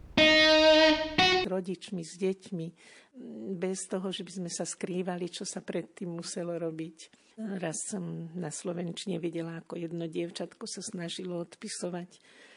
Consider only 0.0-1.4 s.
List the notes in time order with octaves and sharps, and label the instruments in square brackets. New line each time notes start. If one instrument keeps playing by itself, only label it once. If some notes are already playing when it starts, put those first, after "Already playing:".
[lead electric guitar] D#4
F#4